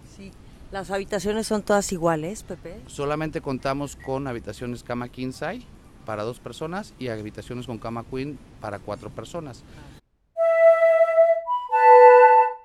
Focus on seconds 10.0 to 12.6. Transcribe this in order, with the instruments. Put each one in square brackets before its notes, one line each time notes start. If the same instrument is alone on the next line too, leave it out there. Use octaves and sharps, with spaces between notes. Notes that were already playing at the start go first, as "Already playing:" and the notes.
[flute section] E5
B5
B4 A5